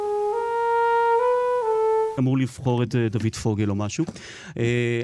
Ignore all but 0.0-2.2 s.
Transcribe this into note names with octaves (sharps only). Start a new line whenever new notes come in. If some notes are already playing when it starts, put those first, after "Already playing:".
Already playing: G#4
A#4
B4
A4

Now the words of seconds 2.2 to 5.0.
אמור לבחור את אה, דוד פוגל או משהו, אה,